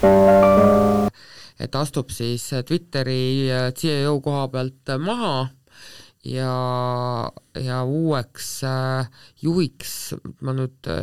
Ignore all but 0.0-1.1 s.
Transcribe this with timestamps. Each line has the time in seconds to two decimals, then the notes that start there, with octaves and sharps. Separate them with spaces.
0.03 G2
0.27 F5
0.42 D6
0.57 G#2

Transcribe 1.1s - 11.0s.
et astub siis Twitteri CEO koha pealt maha ja, ja uueks juhiks, ma nüüd